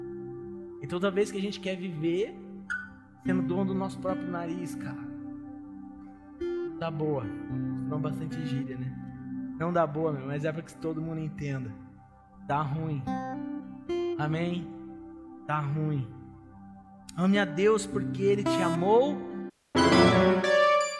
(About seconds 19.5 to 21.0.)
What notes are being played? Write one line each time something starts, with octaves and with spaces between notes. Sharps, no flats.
F2 C#3 E4 C6 F#6
F2 A#2 F#3 E5 D6 G#6
F#3 G3
C#5 D5
D7